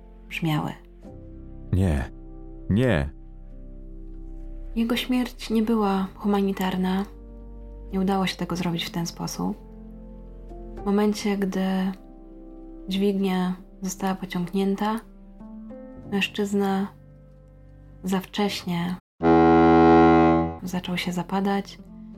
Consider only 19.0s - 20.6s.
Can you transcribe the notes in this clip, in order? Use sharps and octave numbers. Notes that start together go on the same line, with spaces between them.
E2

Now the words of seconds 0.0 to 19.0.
brzmiały: Nie, nie. Jego śmierć nie była humanitarna. Nie udało się tego zrobić w ten sposób. W momencie, gdy dźwignia została pociągnięta, mężczyzna za wcześnie